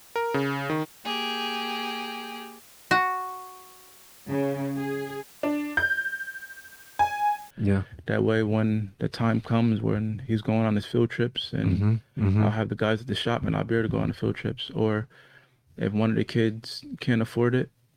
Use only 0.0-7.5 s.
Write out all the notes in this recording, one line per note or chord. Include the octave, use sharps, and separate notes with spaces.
A#4
C#3
D#3
A#3 G4 G#4 G5
F#4
C#3
G#4
D4
G6
G#5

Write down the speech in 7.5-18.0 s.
Yeah. That way, when the time comes when he's going on his field trips, and Mhm. Mhm. I'll have the guys at the shop, and I'll be able to go on the field trips. Or if one of the kids can't afford it,